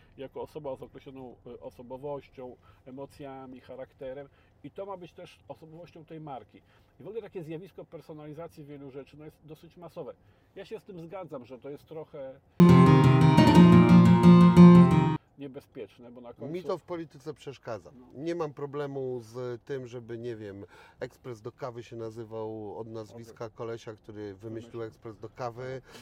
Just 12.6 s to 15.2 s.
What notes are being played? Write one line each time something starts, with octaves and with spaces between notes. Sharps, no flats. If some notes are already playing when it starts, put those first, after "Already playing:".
Already playing: F3
C3
D#3
C3
D#3
A#2 D#4
D4
F3 D#4
A#2
F3
A#2
F3
A#2
F3
C3
D#3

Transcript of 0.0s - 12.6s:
jako osoba z określoną e, osobowością, emocjami, charakterem i to ma być też osobowością tej marki. I w ogóle takie zjawisko personalizacji wielu rzeczy no jest dosyć masowe. Ja się z tym zgadzam, że to jest trochę